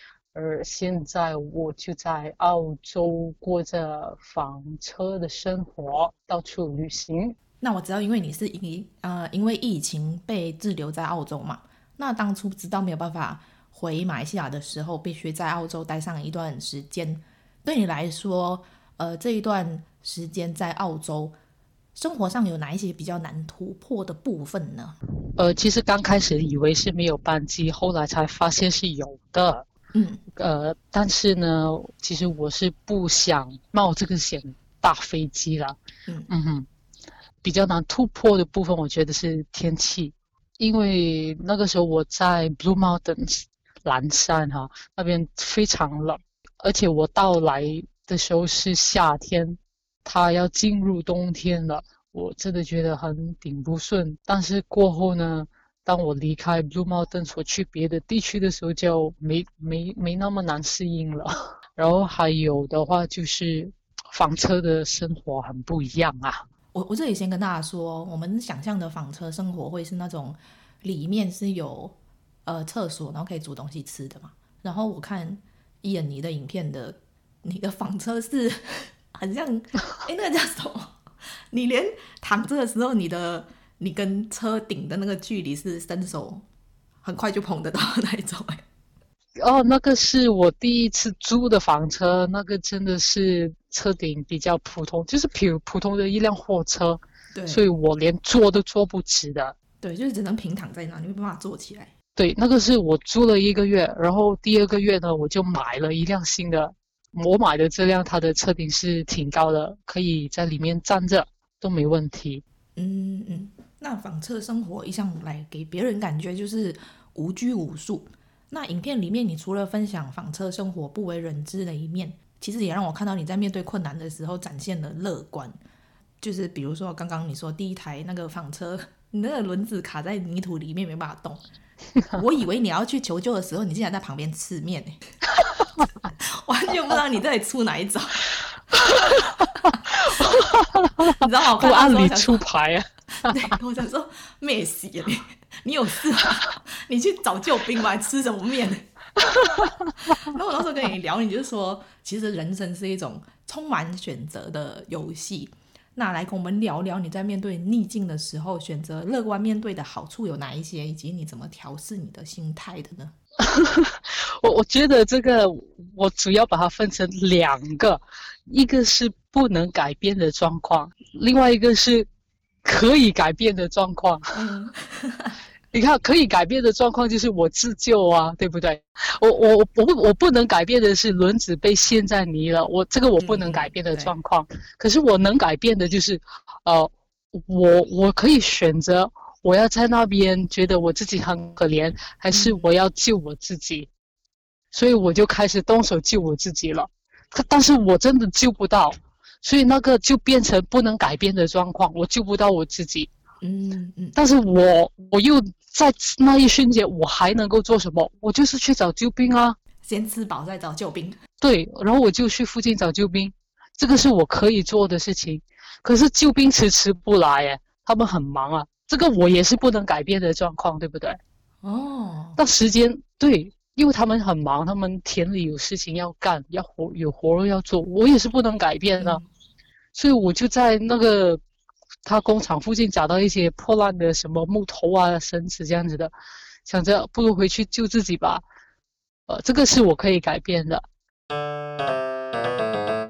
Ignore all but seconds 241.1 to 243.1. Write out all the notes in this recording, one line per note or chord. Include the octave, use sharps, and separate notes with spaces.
D3
C#3
C3
A#2
B2
A2
G#2
A2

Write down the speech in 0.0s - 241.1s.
而现在我就在澳洲过着房车的生活，到处旅行。那我知道，因为你是因呃因为疫情被滞留在澳洲嘛，那当初知道没有办法回马来西亚的时候，必须在澳洲待上一段时间。对你来说，呃这一段时间在澳洲。生活上有哪一些比较难突破的部分呢？呃，其实刚开始以为是没有班机，后来才发现是有的。嗯，呃，但是呢，其实我是不想冒这个险搭飞机了。嗯嗯哼，比较难突破的部分，我觉得是天气，因为那个时候我在 Blue Mountains 蓝山哈那边非常冷，而且我到来的时候是夏天。他要进入冬天了，我真的觉得很顶不顺。但是过后呢，当我离开 Blue Mountain 所去别的地区的时候，就没没没那么难适应了。然后还有的话就是房车的生活很不一样啊。我我这里先跟大家说，我们想象的房车生活会是那种里面是有呃厕所，然后可以煮东西吃的嘛。然后我看伊恩尼的影片的，你的房车是。很像，哎，那个叫什么？你连躺着的时候，你的你跟车顶的那个距离是伸手很快就捧得到的那一种。哎，哦，那个是我第一次租的房车，那个真的是车顶比较普通，就是比如普通的一辆货车。对，所以我连坐都坐不直的。对，就是只能平躺在那，你没办法坐起来。对，那个是我租了一个月，然后第二个月呢，我就买了一辆新的。我买的这辆，它的车顶是挺高的，可以在里面站着都没问题。嗯嗯，那房车生活一向来给别人感觉就是无拘无束。那影片里面，你除了分享房车生活不为人知的一面，其实也让我看到你在面对困难的时候展现了乐观。就是比如说刚刚你说第一台那个房车，你那个轮子卡在泥土里面没办法动，我以为你要去求救的时候，你竟然在旁边吃面完全不知道你在出哪一招，你知道吗？不按理出牌啊！对，我想说没事你，你有事吗？你去找救兵吧，吃什么面？那我那时候跟你聊，你就说，其实人生是一种充满选择的游戏。那来跟我们聊聊，你在面对逆境的时候，选择乐观面对的好处有哪一些，以及你怎么调试你的心态的呢？我我觉得这个我主要把它分成两个，一个是不能改变的状况，另外一个是可以改变的状况。嗯，你看可以改变的状况就是我自救啊，对不对？我我我不我不能改变的是轮子被陷在泥了，我这个我不能改变的状况。嗯，可是我能改变的就是，呃，我我可以选择。我要在那边觉得我自己很可怜，还是我要救我自己？所以我就开始动手救我自己了。但是我真的救不到，所以那个就变成不能改变的状况，我救不到我自己。嗯嗯。但是我我又在那一瞬间，我还能够做什么？我就是去找救兵啊！先吃饱再找救兵。对，然后我就去附近找救兵，这个是我可以做的事情。可是救兵迟迟不来，哎，他们很忙啊。这个我也是不能改变的状况，对不对？哦。那时间对。因为他们很忙，他们田里有事情要干，要活有活要做，我也是不能改变的，嗯、所以我就在那个他工厂附近找到一些破烂的什么木头啊、绳子这样子的，想着不如回去救自己吧。呃，这个是我可以改变的，